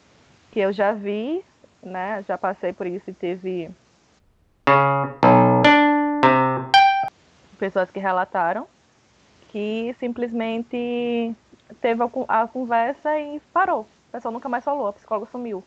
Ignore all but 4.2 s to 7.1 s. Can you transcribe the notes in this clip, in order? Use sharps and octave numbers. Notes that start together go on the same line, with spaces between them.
C#3
B1
D4
C3
G5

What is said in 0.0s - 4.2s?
que eu já vi, né, já passei por isso e teve